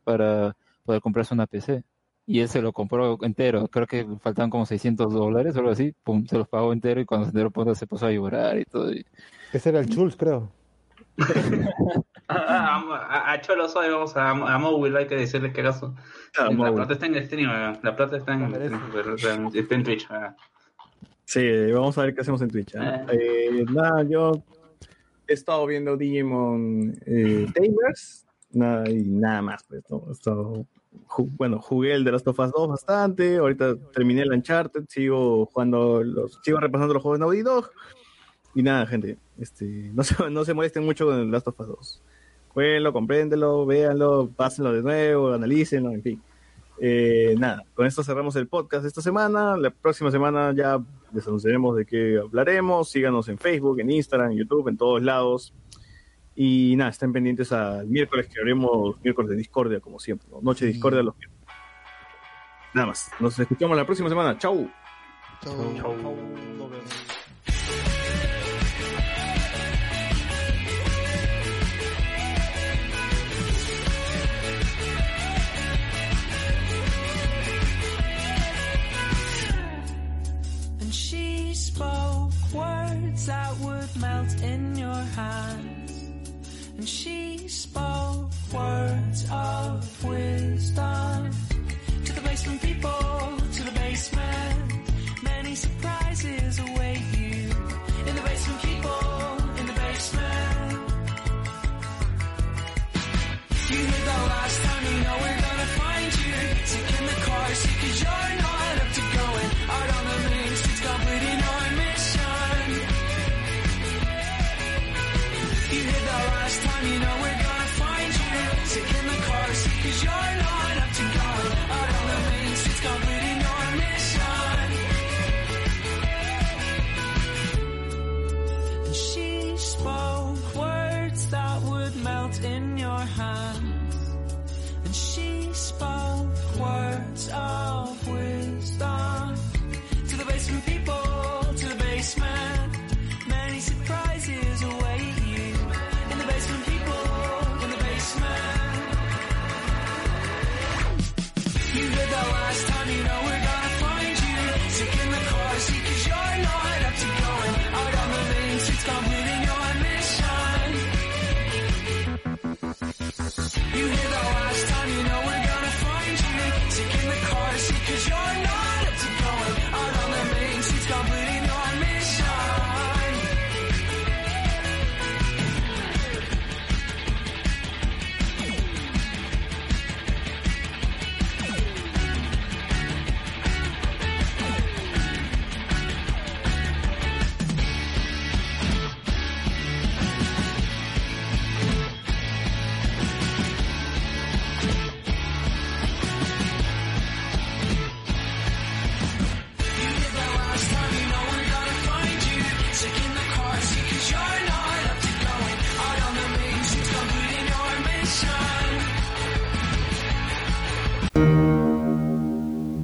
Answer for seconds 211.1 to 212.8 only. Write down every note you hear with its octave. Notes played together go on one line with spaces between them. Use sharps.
D#2 D#3